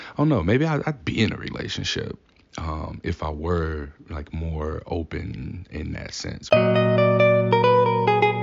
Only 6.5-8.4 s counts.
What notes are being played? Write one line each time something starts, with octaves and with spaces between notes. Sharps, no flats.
A#2 F#3 D#5
D#5
D5
D5
A#4
B4
A#4
G#4
G#4